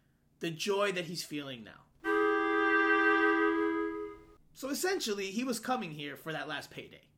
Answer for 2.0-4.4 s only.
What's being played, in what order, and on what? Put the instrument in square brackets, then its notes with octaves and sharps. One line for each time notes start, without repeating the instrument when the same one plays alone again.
[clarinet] E4 [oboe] G4 [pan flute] G#4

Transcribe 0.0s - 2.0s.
the joy that he's feeling now.